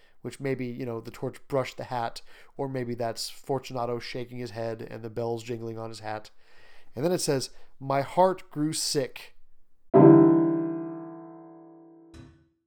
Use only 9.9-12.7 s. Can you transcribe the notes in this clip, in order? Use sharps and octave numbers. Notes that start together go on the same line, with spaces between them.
D3 E3 G3 D#4 E4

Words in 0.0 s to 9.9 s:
which maybe, you know, the torch brushed the hat, or maybe that's Fortunato shaking his head and the bells jingling on his hat. And then it says, My heart grew sick